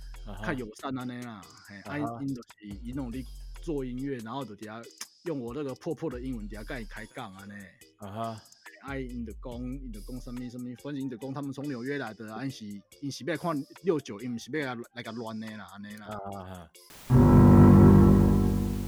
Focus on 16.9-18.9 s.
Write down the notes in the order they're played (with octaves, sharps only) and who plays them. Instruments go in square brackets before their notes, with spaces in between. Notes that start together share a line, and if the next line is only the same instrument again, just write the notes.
[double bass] G1 D#2